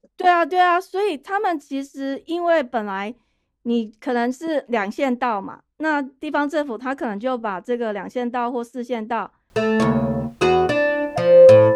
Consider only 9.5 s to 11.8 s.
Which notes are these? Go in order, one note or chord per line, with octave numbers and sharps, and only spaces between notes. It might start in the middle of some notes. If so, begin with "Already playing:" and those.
A3
D#2 C#3 C#5
E2 F#4 G#4
D4
F3
A2